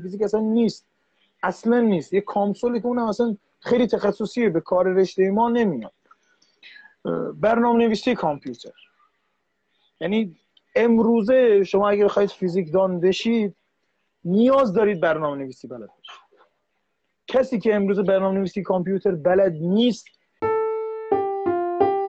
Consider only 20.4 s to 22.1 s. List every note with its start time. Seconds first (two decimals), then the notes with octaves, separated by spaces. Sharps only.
20.42 A4
21.12 G4
21.46 F4
21.80 G4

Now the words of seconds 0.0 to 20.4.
فیزیک اصلا نیست. اصلا نیست. یه کامسولی که اونم اصلا خیلی تخصصیه به کار رشته ما نمیاد. برنامه نویسی کامپیوتر. یعنی امروزه شما اگر بخواید فیزیک دان بشید نیاز دارید برنامه نویسی بلد باشید کسی که امروزه برنامه نویسی کامپیوتر بلد نیست